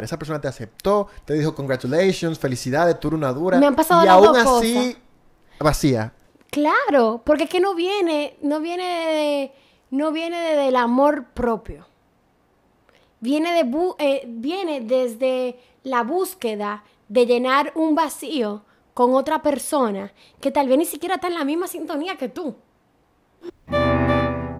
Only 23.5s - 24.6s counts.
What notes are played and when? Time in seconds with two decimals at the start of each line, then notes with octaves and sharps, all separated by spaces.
23.73 E2 C3 E3 D5
24.08 D5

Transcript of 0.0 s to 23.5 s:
Esa persona te aceptó, te dijo congratulations, felicidades, tú eres una dura. Me han pasado y las aún dos así, vacía. Claro, porque es que no viene, no viene de, no viene de- del amor propio. Viene, de bu- eh, viene desde la búsqueda de llenar un vacío con otra persona que tal vez ni siquiera está en la misma sintonía que tú.